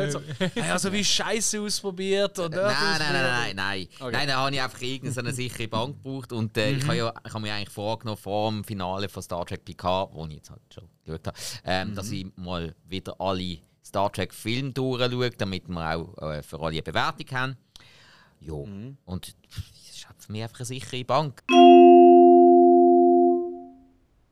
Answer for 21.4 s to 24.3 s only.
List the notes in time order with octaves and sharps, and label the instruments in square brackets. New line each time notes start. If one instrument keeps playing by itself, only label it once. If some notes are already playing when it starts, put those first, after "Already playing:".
[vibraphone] C4 F4 F5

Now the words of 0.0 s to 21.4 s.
nicht so. Hey, also wie Scheiße ausprobiert und Nein, nein, nein, nein, nein. Okay. Nein, da habe ich einfach irgendeine sichere Bank gebraucht. Und äh, ich habe ja, ich habe mir eigentlich vorgenommen, vor dem Finale von Star Trek Picard, wo ich jetzt halt schon geschaut habe, ähm, dass ich mal wieder alle Star Trek Filme durchschaue, damit wir auch äh, für alle eine Bewertung haben. Ja, und das ist halt für mich einfach eine sichere Bank.